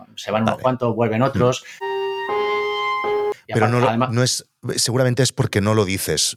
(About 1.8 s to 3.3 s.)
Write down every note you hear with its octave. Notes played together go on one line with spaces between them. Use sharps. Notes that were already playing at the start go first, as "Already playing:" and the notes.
Already playing: G4 A#5
G#4 C6
G#4